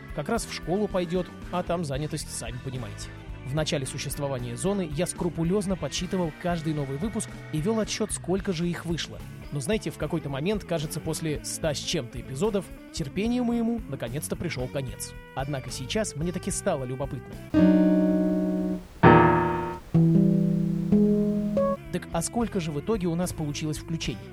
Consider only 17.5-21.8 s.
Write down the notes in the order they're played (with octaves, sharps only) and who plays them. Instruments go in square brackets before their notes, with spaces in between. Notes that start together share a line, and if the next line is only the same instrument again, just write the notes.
[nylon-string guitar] F#3 D4 D#4
[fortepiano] E2 A#2 D#3
[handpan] E3
G3
G#3
C#5